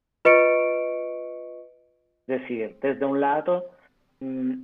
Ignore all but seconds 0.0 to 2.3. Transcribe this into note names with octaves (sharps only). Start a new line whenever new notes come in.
F4 B4 D#5 C#6 C#7 D7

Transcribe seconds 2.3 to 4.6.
decir, desde un lado mm,